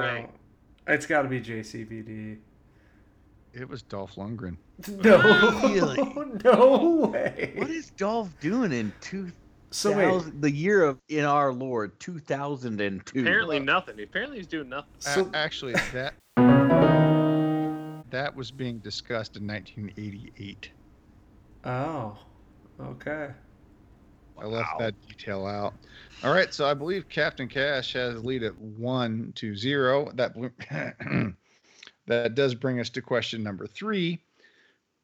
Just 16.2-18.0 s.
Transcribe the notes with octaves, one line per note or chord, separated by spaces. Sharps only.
B2 B3
C#3 C#4
E3 E4
C#4
D#3 D#4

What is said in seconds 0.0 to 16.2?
A. Oh, It's got to be JCVD. It was Dolph Lundgren. No, Really? no way. What is Dolph doing in two? so wait, the year of in our Lord 2002? Apparently nothing. Apparently he's doing nothing. A- So- actually, that